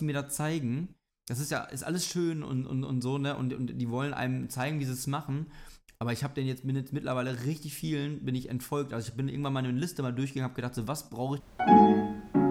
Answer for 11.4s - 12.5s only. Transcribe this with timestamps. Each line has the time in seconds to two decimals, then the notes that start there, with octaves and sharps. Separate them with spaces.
11.59 F#5
11.66 G#2 F#3 A3 G#5
12.34 C#3 F#3 C#4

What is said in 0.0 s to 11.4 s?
die mir da zeigen, das ist ja, ist alles schön und, und, und so, ne? Und, und die wollen einem zeigen, wie sie es machen. Aber ich habe den jetzt, bin jetzt mittlerweile richtig vielen, bin ich entfolgt. Also ich bin irgendwann mal eine Liste mal durchgegangen, habe gedacht, so was brauche ich